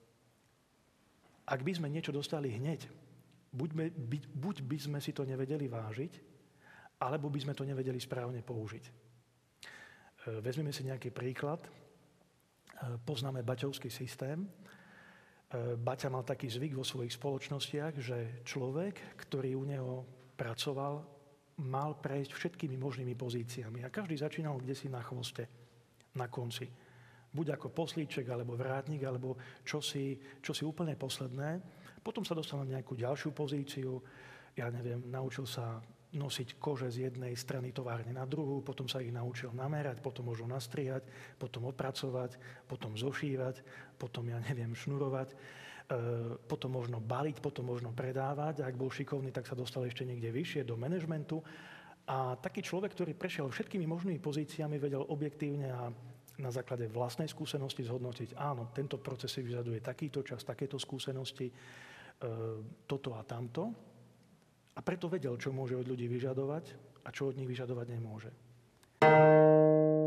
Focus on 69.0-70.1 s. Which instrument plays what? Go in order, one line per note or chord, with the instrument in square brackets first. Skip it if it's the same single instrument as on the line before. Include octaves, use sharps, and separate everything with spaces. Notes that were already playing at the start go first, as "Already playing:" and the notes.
[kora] D#3